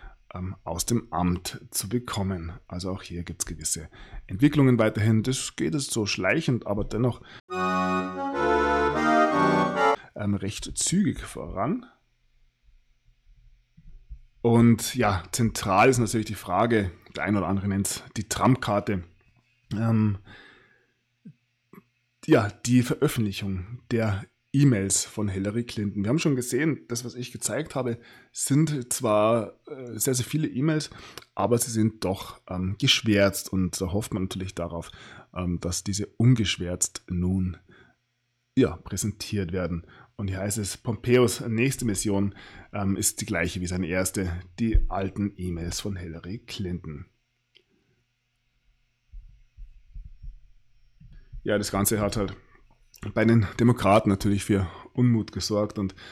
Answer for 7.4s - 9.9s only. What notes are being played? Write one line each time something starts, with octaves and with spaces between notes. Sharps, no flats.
F#2 F#4 D#6
C#4
D2 F4 A4 B4
A#3 D#4 G4 D#5 F5
F#2 D#3 B3 D4 G4 C#6
C#4 A4 D5 F5 A#5 B5